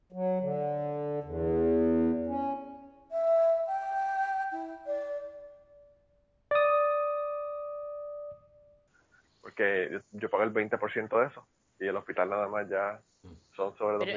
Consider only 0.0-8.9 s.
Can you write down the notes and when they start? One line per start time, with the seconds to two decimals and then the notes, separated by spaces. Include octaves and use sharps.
0.12 F#3
0.41 D3
1.24 E2
2.27 C#4
3.11 E5
3.67 G5
4.52 E4
4.86 D5
6.51 D5 D#6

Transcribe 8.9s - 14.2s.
Porque yo, yo pago el 20% de eso. Y el hospital nada más ya son sobre 2 Pero